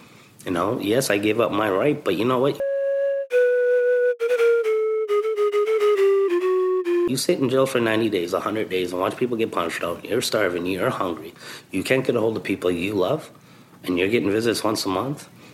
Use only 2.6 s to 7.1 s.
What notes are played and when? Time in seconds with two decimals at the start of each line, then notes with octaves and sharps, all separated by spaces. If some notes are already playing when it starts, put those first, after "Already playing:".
Already playing: C#5
3.31 B4
4.20 A#4
4.29 B4
4.38 A#4
4.64 A4
5.08 G#4
5.22 A4
5.36 G#4
5.52 G#4
5.66 A4
5.79 G#4
5.97 G4
6.29 F4
6.40 F#4
6.85 F4